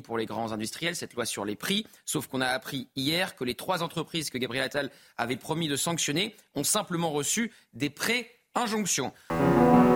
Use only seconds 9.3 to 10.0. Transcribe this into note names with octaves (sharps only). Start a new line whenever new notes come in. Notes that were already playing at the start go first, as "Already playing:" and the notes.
Already playing: E2
C#3 F3
E2 B3
B2 F#3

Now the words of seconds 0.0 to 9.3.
pour les grands industriels, cette loi sur les prix. Sauf qu'on a appris hier que les trois entreprises que Gabriel Attal avait promis de sanctionner ont simplement reçu des prêts injonctions.